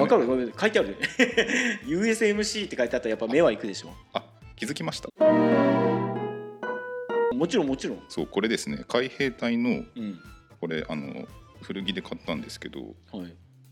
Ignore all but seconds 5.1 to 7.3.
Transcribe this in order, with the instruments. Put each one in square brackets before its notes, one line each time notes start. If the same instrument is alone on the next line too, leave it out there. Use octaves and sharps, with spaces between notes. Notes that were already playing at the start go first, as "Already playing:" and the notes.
[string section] B2 G3 A#3 E4 A#4 [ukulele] D#4 D#5
[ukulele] C#4 C#5
G4
G#4
B4
A#4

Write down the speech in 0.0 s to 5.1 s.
わかるごめん書いてある。USMC って書いてあったらやっぱ目はいくでしょ。あ気づきました。